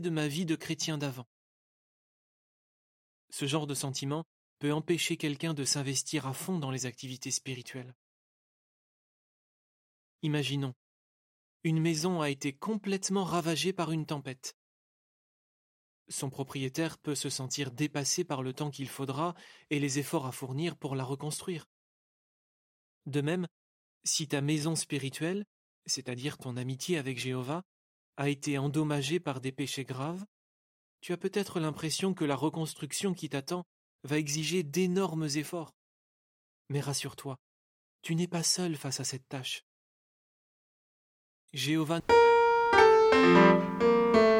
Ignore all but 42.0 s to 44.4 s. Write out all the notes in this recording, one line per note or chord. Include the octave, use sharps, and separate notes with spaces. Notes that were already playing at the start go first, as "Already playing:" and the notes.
A#4
G4
A4
C4
F3
G3
A#3
A3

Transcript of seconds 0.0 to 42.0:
de ma vie de chrétien d'avant. Ce genre de sentiment peut empêcher quelqu'un de s'investir à fond dans les activités spirituelles. Imaginons. Une maison a été complètement ravagée par une tempête. Son propriétaire peut se sentir dépassé par le temps qu'il faudra et les efforts à fournir pour la reconstruire. De même, si ta maison spirituelle, c'est-à-dire ton amitié avec Jéhovah, a été endommagée par des péchés graves, tu as peut-être l'impression que la reconstruction qui t'attend va exiger d'énormes efforts. Mais rassure-toi, tu n'es pas seul face à cette tâche. Jéhovah